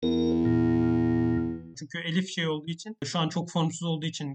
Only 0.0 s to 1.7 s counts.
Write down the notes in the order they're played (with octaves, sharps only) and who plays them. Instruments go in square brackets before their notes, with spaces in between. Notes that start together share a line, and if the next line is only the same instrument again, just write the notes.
[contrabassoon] E2 [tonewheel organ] A#4
[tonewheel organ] A#2